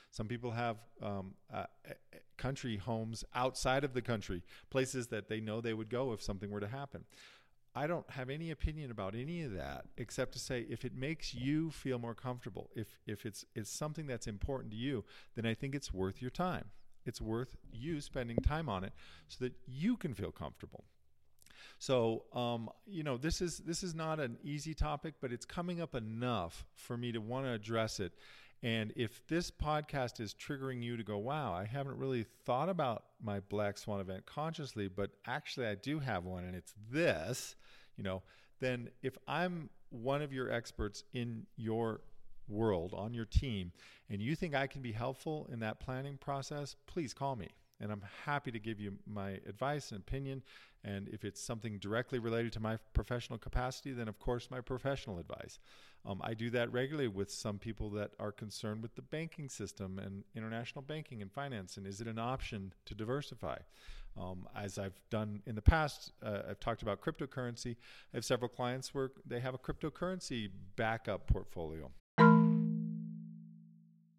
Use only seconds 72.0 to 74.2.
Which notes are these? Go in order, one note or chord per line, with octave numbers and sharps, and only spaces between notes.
E3 A3 A#4 B5 C6 F6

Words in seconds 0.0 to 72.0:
Some people have um, uh, country homes outside of the country, places that they know they would go if something were to happen. I don't have any opinion about any of that except to say if it makes you feel more comfortable, if if it's it's something that's important to you, then I think it's worth your time. It's worth you spending time on it so that you can feel comfortable. So, um, you know, this is this is not an easy topic, but it's coming up enough for me to want to address it. And if this podcast is triggering you to go, wow, I haven't really thought about my Black Swan event consciously, but actually I do have one and it's this, you know, then if I'm one of your experts in your world, on your team, and you think I can be helpful in that planning process, please call me. And I'm happy to give you my advice and opinion. And if it's something directly related to my professional capacity, then of course my professional advice. Um, I do that regularly with some people that are concerned with the banking system and international banking and finance, and is it an option to diversify? Um, as I've done in the past, uh, I've talked about cryptocurrency. I have several clients where they have a cryptocurrency backup portfolio.